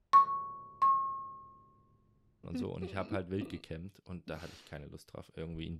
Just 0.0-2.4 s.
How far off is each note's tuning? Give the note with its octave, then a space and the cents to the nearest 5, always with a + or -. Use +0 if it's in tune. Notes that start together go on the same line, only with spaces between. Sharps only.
C#6 -5
C#6 -40